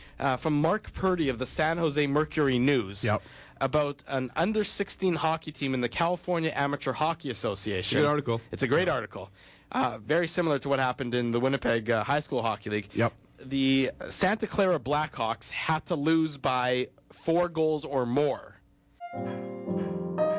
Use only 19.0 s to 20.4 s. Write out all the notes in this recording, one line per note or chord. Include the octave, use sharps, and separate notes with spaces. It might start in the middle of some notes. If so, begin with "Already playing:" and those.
Already playing: F5
A#2 G3 C4
F2 D#3 G3 C4 F4
G3 D#4 D#5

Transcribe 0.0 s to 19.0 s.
uh, from Mark Purdy of the San Jose Mercury News. Yep. About an under 16 hockey team in the California Amateur Hockey Association. Good article. It's a great article. Uh, very similar to what happened in the Winnipeg uh, High School Hockey League. Yep. The Santa Clara Blackhawks had to lose by four goals or more